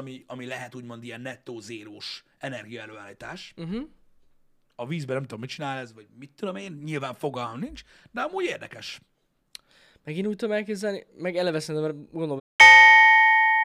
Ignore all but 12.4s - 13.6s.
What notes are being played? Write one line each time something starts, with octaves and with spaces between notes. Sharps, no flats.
A5 A#6 C#7 G7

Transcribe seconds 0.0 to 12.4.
ami, ami lehet úgymond ilyen nettó zérós energiaelőállítás. Uh-huh. A vízben nem tudom, mit csinál ez, vagy mit tudom én, nyilván fogalmam nincs, de amúgy érdekes. Meg én úgy tudom elképzelni, meg eleve szerintem gondolom